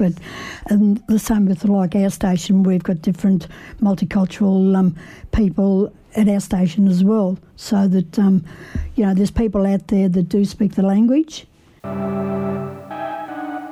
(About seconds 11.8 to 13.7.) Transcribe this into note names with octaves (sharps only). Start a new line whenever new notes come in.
G2 C#3 G3 D5 E5
D#4 E5 G5 G#5
D4 D#4 F#5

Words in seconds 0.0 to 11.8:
Yes. But um, the same with like our station, we've got different multicultural um, people at our station as well. So that um, you know, there's people out there that do speak the language,